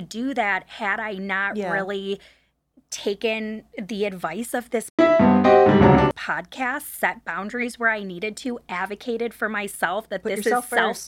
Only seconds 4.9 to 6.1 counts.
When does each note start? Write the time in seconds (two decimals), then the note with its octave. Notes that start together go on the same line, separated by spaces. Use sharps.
4.99 E4 E5
5.20 G2 B3 C4
5.44 C4 F#4 G4 C5 D#5 G5
5.66 G#2 D3 G3
5.80 D1 C#2 C3 F#3 D4 A#5
5.94 C3 D4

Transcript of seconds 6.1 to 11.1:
podcast, set boundaries where I needed to, advocated for myself that Put this is self